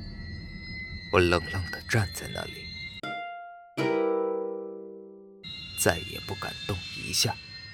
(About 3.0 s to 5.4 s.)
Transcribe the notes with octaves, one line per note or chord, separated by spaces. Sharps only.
F5
G3 E4 A#4 B4